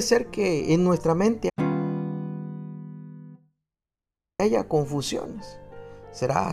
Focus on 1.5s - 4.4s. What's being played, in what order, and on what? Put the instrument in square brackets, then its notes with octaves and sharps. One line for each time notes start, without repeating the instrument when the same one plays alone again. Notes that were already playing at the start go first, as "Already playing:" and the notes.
[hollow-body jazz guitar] D#3 G3 B3 C#4 F4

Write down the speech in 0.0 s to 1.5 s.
ser que en nuestra mente